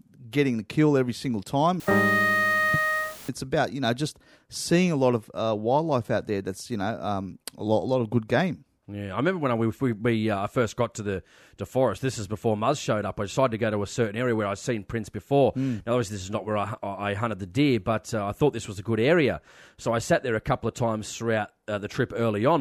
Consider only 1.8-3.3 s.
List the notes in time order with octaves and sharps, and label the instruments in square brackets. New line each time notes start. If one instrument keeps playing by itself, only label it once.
[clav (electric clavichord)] G#2 G3 [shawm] D#5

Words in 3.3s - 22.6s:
It's about you know just seeing a lot of uh, wildlife out there. That's you know um, a lot a lot of good game. Yeah, I remember when I, we, we, we uh, first got to the to forest. This is before Muzz showed up. I decided to go to a certain area where I'd seen prints before. Now, obviously, this is not where I, I hunted the deer, but uh, I thought this was a good area. So I sat there a couple of times throughout uh, the trip early on.